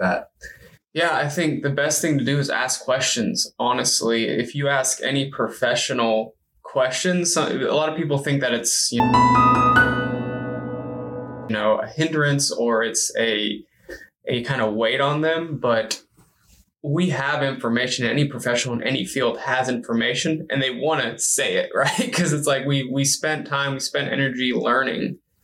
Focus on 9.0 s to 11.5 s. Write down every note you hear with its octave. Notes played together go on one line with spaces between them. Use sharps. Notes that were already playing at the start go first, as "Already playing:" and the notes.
Already playing: B2 A3 C4 A5
B5
D#6
D#6
F#6